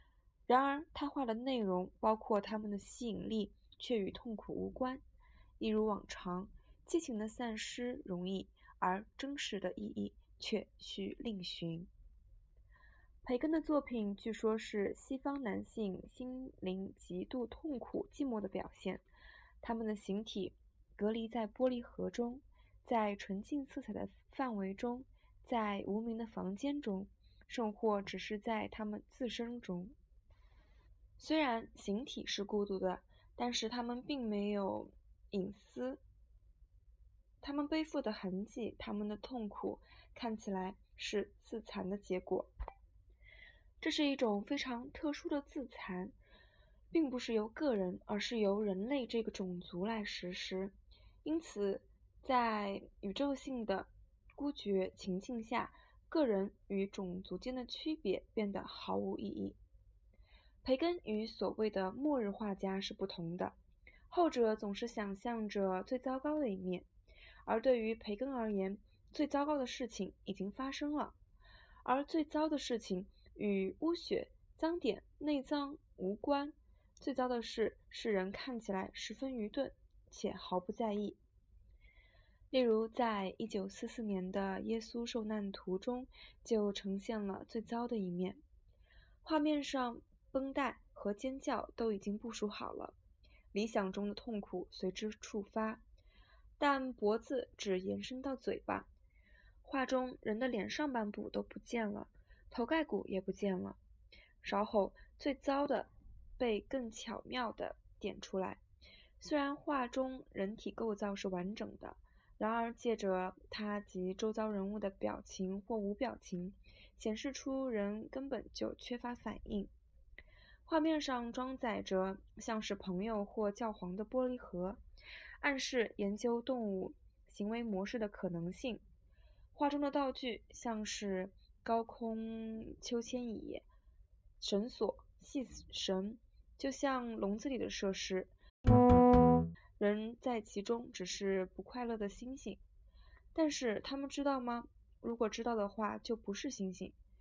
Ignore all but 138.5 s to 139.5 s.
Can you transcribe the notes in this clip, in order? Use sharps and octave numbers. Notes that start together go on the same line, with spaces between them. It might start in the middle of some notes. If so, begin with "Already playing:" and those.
A2 B3
F2
E2